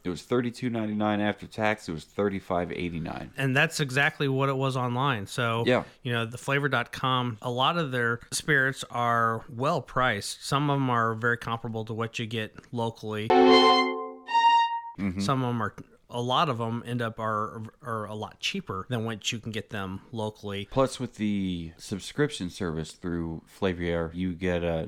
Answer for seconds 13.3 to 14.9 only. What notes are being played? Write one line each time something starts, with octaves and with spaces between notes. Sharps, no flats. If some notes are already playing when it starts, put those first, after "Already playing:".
Already playing: C4 F#4 A4
C6
A#5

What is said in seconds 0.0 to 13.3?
It was thirty two ninety nine after tax. It was thirty five eighty nine. and that's exactly what it was online. So, Yeah. you know, the Flaviar.com, a lot of their spirits are well priced. Some of them are very comparable to what you get locally.